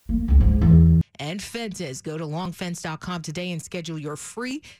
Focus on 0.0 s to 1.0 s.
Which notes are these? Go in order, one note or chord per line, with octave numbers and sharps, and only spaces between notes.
A#3
C#2 F#2
G#2
E2